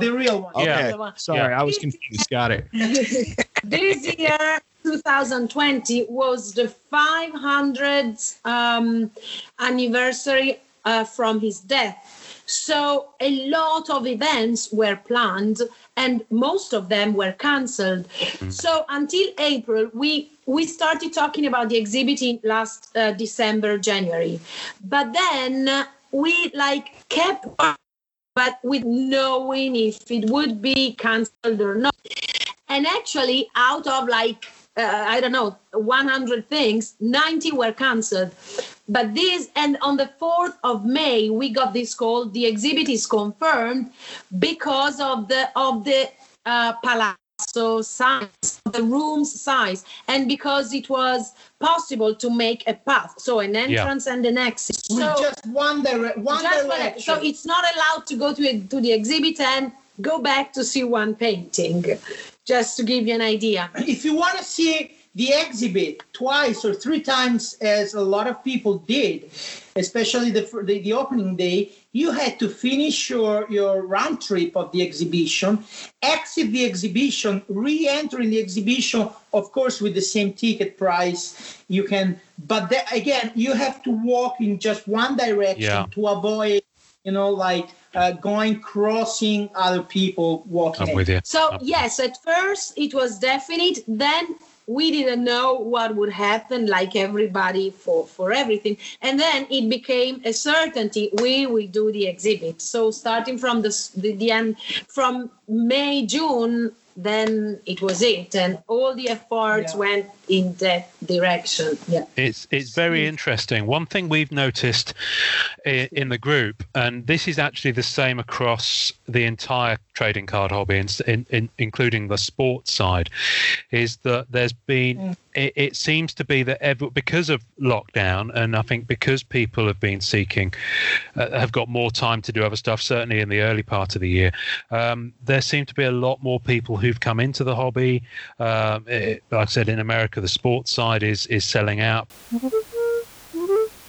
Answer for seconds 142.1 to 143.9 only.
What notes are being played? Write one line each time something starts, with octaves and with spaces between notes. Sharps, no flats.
A#3
C4
A4
A#4
E4
F4
G4
A4